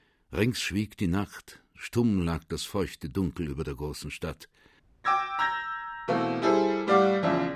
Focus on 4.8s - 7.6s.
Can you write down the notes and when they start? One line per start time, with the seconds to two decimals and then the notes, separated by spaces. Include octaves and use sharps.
5.04 G5 D6 E6 G#6 A#6
5.39 A#5 E6 G6 G#6 A#6
6.08 B2 E3 A3 A#3 C4
6.42 G3 E4 G#4 A4 C5
6.87 A2 G3 D5 F5 F#5 D6
7.23 A#1 E2 C#3 F3 F4 E5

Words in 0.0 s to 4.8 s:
Rings schwieg die Nacht, stumm lag das feuchte Dunkel über der großen Stadt.